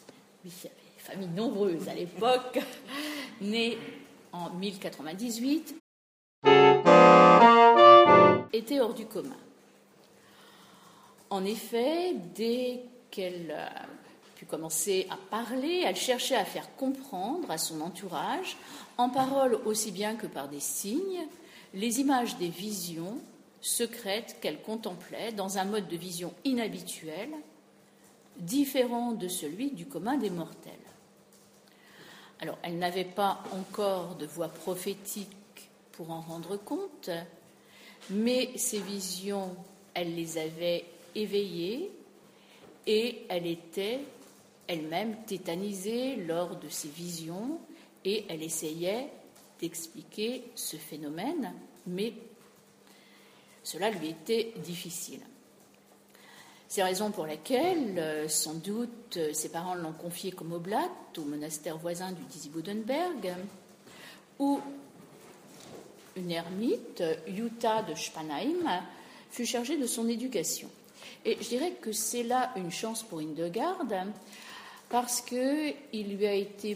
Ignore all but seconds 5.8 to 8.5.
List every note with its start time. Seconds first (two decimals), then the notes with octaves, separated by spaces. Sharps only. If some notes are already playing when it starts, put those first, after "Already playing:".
6.45 C#3 G3 F#4 G#4 A4
6.85 F3 G#3 B3 D4 G#4 D5
7.39 A#3
7.76 F4 D5
8.06 G#2 B2 F3 D4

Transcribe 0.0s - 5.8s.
familles nombreuses à l'époque, né en 1098,